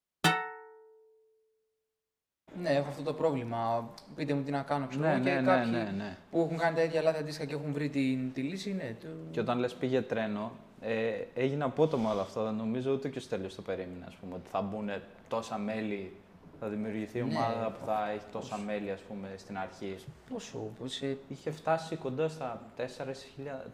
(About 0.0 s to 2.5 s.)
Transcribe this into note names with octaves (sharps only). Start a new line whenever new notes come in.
A4 F#5 A#5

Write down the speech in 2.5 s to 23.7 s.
Ναι, έχω αυτό το πρόβλημα. Πείτε μου τι να κάνω, ξέρω Ναι, εγώ, και ναι, ναι, κάποιοι ναι, ναι. που έχουν κάνει τα ίδια λάθη αντίστοιχα και έχουν βρει την, τη λύση, ναι. Το... Και όταν λες πήγε τρένο, ε, έγινε απότομα όλο αυτό. Δεν νομίζω ούτε και ο Στέλιος το περίμενε, ας πούμε, ότι θα μπουν τόσα μέλη, θα δημιουργηθεί Ναι. ομάδα που θα έχει τόσα μέλη, ας πούμε, στην αρχή. Πόσο, πώς, ε, Είχε φτάσει κοντά στα 4.000.